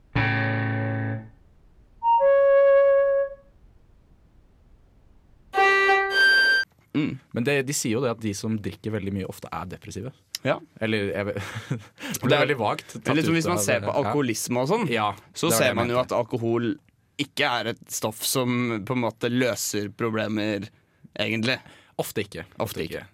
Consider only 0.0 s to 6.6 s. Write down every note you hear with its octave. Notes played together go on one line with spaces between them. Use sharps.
A2 C#3
A#5
C#5
G4
G6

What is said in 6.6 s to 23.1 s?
Men det, de sier jo det at de som drikker veldig mye, ofte er depressive. Ja. Eller jeg Det ble er- veldig vagt. Eller liksom hvis man ser på alkoholisme og sånn, Ja, så ser man jo at alkohol ikke er et stoff som på en måte løser problemer, egentlig. Ofte ikke. Ofte ikke.